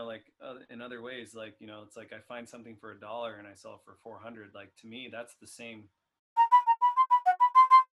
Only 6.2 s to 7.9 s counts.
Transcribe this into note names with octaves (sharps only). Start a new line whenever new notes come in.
A#5
B5
A#5
B5
C6
B5
F#5
B5
C6
C6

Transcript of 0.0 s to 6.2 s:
like uh, in other ways, like, you know, it's like I find something for a dollar and I sell it for 400. Like to me, that's the same,